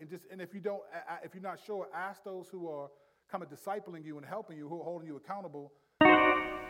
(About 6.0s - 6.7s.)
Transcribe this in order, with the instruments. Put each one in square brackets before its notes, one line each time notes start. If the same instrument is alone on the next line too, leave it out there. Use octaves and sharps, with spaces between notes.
[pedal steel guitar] D#4
F#4
C5
F#5
D5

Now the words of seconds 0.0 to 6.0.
And just and if you don't, if you're not sure, ask those who are kind of discipling you and helping you, who are holding you accountable.